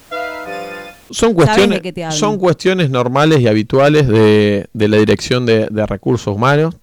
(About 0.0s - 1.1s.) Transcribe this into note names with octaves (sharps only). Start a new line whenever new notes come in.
D#4 B4 E5 F5
G2 F3 F5 A6 D#7